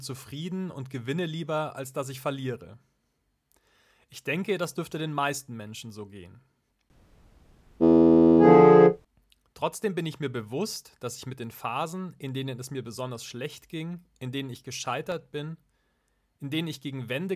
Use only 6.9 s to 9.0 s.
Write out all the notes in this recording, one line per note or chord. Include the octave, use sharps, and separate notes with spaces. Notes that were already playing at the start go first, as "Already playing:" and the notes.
E2
D3 F3 G#4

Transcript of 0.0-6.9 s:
zufrieden und gewinne lieber, als dass ich verliere. Ich denke, das dürfte den meisten Menschen so gehen.